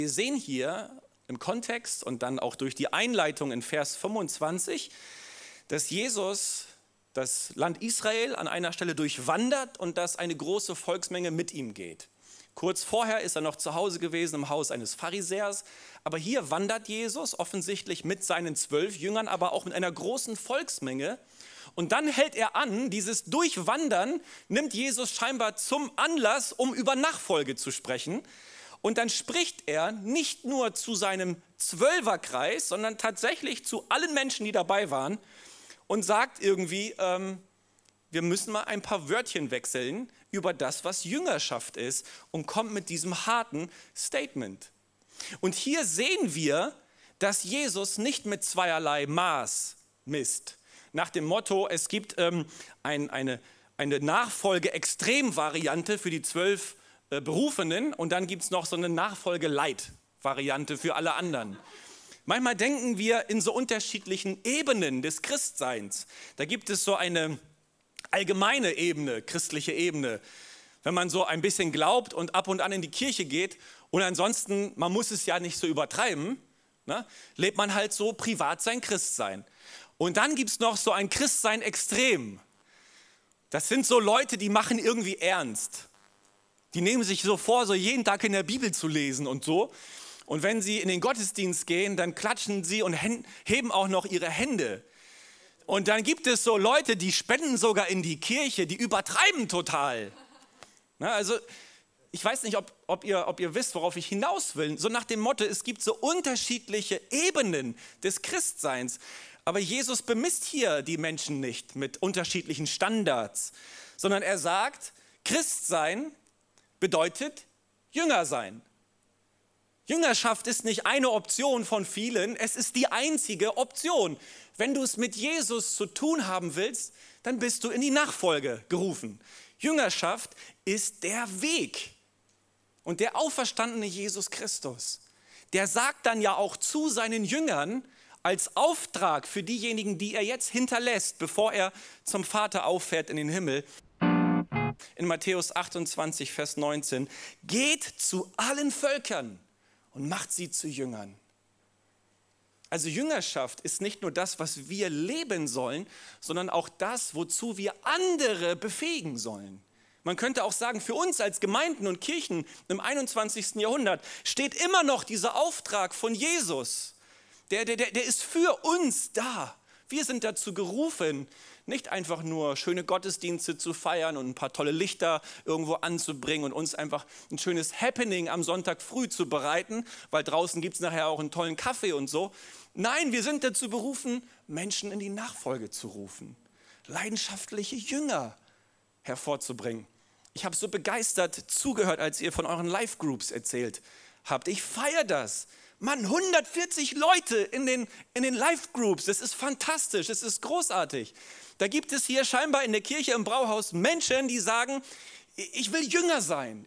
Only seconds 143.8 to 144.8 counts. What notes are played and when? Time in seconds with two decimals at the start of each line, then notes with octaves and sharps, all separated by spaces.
144.01 F3 G3 A#3 B3 D4
144.52 D2 A#2 G#4